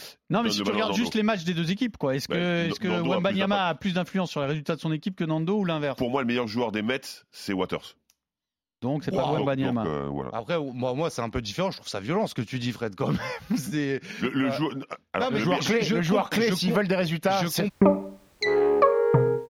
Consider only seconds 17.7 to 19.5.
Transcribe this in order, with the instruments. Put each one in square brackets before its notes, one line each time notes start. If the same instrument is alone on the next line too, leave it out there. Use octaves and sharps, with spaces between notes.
[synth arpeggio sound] G3 D4
[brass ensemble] D2 G#4 [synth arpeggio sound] B6
[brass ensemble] G#4 A#4 [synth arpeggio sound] C#5
[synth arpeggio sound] C3